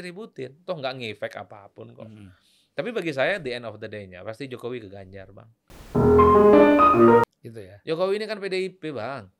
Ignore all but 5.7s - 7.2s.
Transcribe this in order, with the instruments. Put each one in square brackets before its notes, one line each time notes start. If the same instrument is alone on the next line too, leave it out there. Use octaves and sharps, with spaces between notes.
[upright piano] E1
C6
G#3
D4
D#6
A#2
A#4